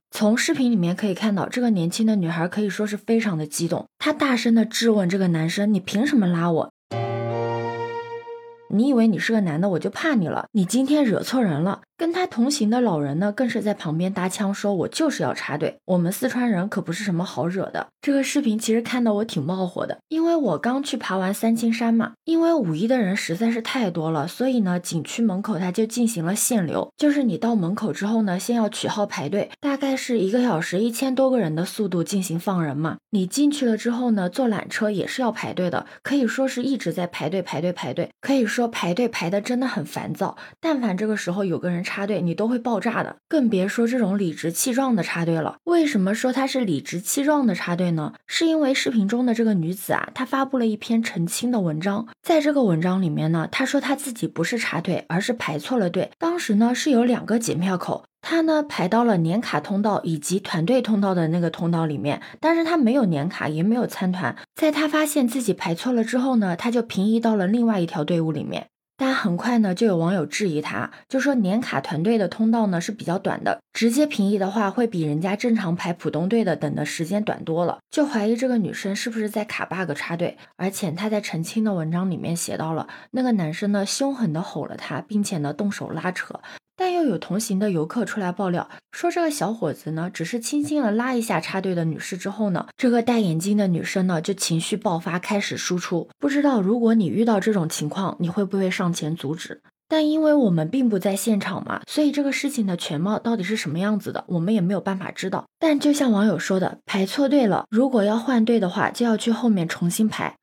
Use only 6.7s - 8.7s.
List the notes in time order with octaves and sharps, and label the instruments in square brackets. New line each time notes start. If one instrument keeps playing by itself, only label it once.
[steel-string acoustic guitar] A#2 [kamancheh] G4
[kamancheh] A#4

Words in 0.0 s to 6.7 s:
从视频里面可以看到，这个年轻的女孩可以说是非常的激动，她大声的质问这个男生：“你凭什么拉我？